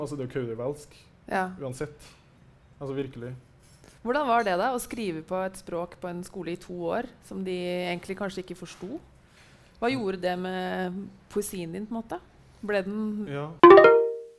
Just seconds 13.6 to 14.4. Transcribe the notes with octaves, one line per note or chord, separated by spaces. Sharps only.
F4
G4
D#5
A#4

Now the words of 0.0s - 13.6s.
altså Det er jo kaudervelsk ja. uansett. Altså virkelig. Hvordan var det da, å skrive på et språk på en skole i to år som de egentlig kanskje ikke forsto? Hva gjorde det med poesien din? på en måte? Ble den ja.